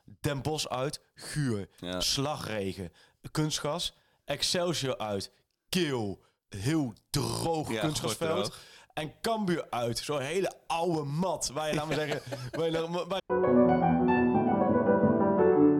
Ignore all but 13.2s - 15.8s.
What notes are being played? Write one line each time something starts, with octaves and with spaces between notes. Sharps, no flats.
F#3 B4
C#5
B2
D5
E2 F#5
E2 G5
F#3
A5
B2
A2 G5
F#5
G3
C#5
A2 B4
G3 B4
A2
G3
F#3 A4
D3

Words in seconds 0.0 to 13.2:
Den Bosch uit, Guur. Slagregen, kunstgas, Excelsior uit, Keel, heel droog Ja, droog. En Cambuur uit, zo'n hele oude mat waar je, laat maar zeggen, waar je, waar